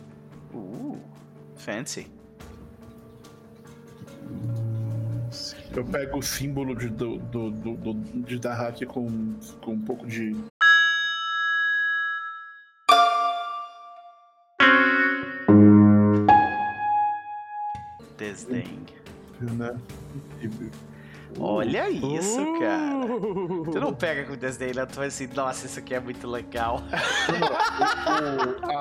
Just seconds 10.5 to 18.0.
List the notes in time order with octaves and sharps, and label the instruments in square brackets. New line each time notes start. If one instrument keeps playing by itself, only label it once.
[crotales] E6 G#6
[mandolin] F5 D6
[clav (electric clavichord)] C4 C#4 [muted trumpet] F#4
[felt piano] G#2
G#5